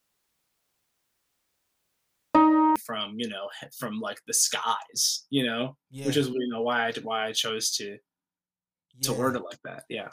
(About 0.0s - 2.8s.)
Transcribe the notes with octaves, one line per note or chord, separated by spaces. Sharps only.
D#4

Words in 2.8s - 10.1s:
from you know from like the skies you know yeah. which is you know why i why i chose to yeah. to word it like that yeah.